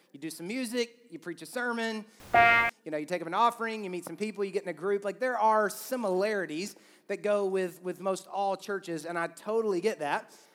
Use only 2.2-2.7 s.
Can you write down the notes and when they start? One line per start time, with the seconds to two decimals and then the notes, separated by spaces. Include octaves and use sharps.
2.34 A#3 F5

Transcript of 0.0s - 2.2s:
You do some music, you preach a sermon,